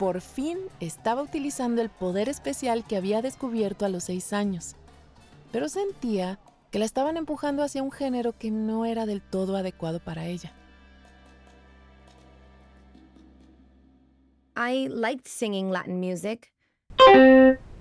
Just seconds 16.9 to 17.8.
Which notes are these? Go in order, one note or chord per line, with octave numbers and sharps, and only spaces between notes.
C5
G4
C4